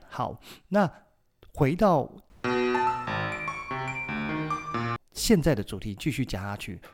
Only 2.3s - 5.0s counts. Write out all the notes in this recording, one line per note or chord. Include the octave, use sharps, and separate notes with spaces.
B2
A5
E6
G#1
D7
C#6
C3
D7
D2
D#3
D6
A#2